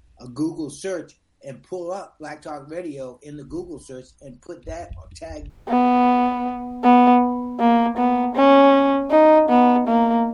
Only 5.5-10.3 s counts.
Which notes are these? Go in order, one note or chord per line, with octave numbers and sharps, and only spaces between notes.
B3
B3
A#3
B3
C#4
D#4
B3
A#3